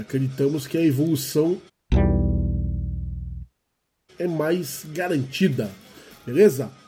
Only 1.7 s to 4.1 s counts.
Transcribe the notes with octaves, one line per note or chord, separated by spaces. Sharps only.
B1 E2 G3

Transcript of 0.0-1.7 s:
acreditamos que a evolução